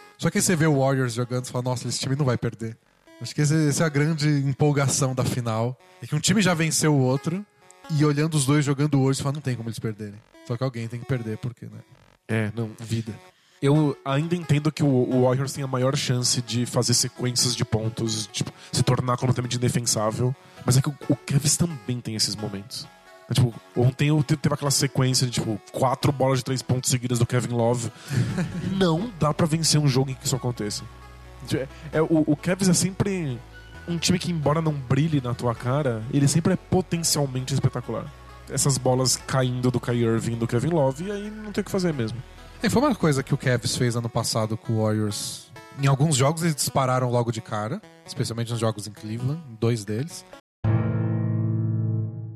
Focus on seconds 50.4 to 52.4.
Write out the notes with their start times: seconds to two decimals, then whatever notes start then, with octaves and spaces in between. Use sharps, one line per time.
50.64 A2 C3 D#3 E3